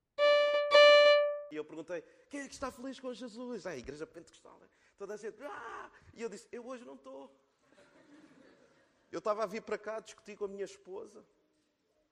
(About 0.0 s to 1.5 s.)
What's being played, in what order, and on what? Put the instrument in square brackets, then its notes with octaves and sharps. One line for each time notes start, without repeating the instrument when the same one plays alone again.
[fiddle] D5
D5